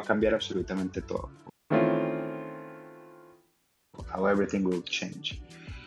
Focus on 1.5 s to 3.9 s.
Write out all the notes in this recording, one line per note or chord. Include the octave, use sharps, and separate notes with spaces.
D#3 E3 A3 C4 C#4 F4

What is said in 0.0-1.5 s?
cambiar absolutamente todo,